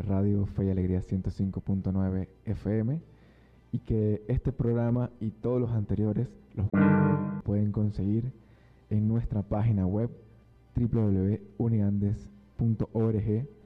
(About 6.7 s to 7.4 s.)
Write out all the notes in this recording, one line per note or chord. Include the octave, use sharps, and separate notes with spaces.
G2 D3 D#3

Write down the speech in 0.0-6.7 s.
Radio Fe y Alegría 105.9 FM y que este programa y todos los anteriores los